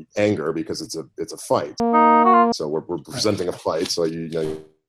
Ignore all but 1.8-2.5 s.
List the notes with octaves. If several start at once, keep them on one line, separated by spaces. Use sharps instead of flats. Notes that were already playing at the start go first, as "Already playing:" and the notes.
Already playing: A#3
D#4
F#4
F4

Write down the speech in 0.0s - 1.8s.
anger because it's a it's a fight.